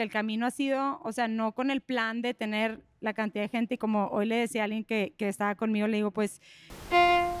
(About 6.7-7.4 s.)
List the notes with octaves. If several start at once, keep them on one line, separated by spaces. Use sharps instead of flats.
F4